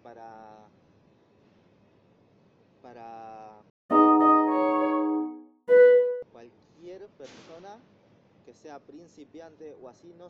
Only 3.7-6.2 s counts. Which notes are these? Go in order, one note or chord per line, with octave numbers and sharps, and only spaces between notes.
B3 D#4 G#4 D#5
D#5
C#5
B4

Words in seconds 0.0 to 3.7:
para, para